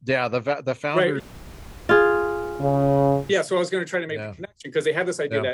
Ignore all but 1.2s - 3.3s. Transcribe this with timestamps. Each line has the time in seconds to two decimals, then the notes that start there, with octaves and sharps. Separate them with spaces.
1.89 F4 G#4
2.60 C#3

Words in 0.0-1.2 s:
Yeah, the the founders. Right.